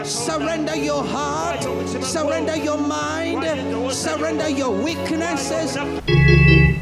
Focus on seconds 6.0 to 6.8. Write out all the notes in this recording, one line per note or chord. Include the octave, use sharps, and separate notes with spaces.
C#2 C#3 E3 F4 G#4
F4 G#4
E4 G4